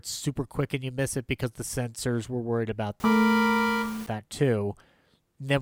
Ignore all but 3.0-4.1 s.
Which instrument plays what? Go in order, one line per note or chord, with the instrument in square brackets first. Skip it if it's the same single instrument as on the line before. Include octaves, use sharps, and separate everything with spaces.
[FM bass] A3 [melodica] A#4 B5 D6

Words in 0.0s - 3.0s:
it's super quick and you miss it because the censors were worried about